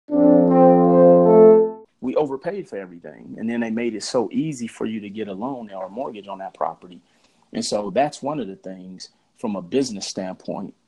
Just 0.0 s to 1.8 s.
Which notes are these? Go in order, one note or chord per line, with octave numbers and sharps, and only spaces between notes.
F2 F3 C4 D4
C4
C4 C5
A3 A4